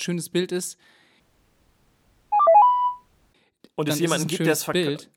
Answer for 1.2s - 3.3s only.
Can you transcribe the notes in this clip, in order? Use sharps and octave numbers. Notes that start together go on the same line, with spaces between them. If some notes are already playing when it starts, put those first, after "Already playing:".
G#5
D6
E5
G#5
B5